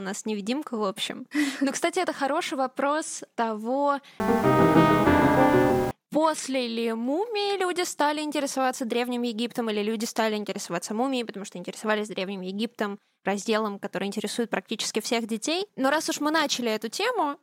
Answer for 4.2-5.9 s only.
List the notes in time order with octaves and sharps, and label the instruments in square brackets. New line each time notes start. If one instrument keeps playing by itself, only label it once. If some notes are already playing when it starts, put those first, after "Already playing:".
Already playing: [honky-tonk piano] G3 [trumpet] A3
[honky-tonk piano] A#3
[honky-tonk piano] C3 [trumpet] D#4
[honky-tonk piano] E3
[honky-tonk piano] E3 [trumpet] D#4
[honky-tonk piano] G#3
[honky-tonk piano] F2 [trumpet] D4
[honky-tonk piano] C#3
[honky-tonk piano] C4 [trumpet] D4
[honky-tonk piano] B2
B2